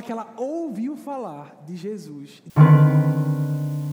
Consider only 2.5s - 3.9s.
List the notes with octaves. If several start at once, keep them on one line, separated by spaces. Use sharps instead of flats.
D3 D#3 C4 B4